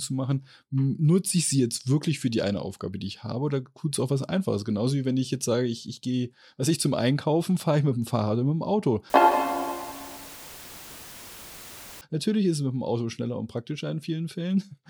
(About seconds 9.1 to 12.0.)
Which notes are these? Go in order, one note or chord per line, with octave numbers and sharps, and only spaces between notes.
C#4 F4 A5